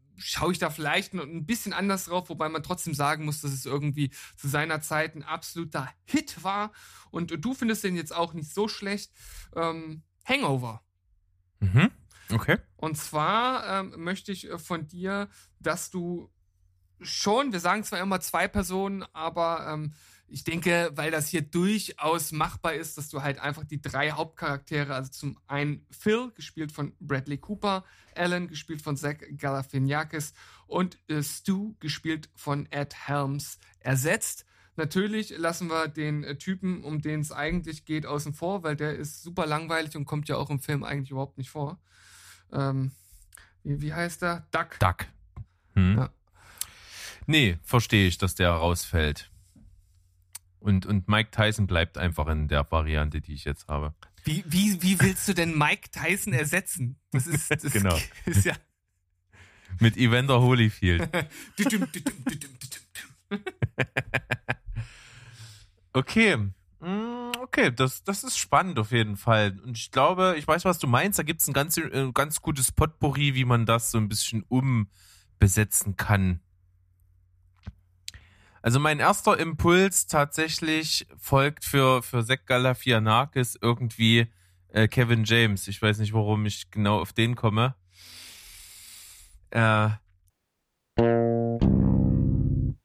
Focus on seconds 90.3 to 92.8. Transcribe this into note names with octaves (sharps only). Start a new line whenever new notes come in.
A#2
G1 C2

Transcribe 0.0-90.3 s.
schaue ich da vielleicht noch ein bisschen anders drauf, wobei man trotzdem sagen muss, dass es irgendwie zu seiner Zeit ein absoluter Hit war. Und du findest den jetzt auch nicht so schlecht. Ähm, Hangover. Mhm. Okay. Und zwar ähm, möchte ich von dir, dass du schon, wir sagen zwar immer zwei Personen, aber ähm, ich denke, weil das hier durchaus machbar ist, dass du halt einfach die drei Hauptcharaktere, also zum einen Phil, gespielt von Bradley Cooper, Alan, gespielt von Zach Galifianakis und äh, Stu, gespielt von Ed Helms, ersetzt. Natürlich lassen wir den äh, Typen, um den es eigentlich geht, außen vor, weil der ist super langweilig und kommt ja auch im Film eigentlich überhaupt nicht vor. Ähm, wie, wie heißt er? Duck. Duck. Hm. Ja. Nee, verstehe ich, dass der rausfällt. Und, und Mike Tyson bleibt einfach in der Variante, die ich jetzt habe. Wie, wie, wie willst du denn Mike Tyson ersetzen? Das ist, das Genau. ist ja. Mit Evander Holyfield. Okay. Okay, das, das ist spannend auf jeden Fall. Und ich glaube, ich weiß, was du meinst. Da gibt's ein ganz, äh, ganz gutes Potpourri, wie man das so ein bisschen umbesetzen kann. Also mein erster Impuls tatsächlich folgt für, für Zach Galifianakis irgendwie äh, Kevin James. Ich weiß nicht, warum ich genau auf den komme. Äh,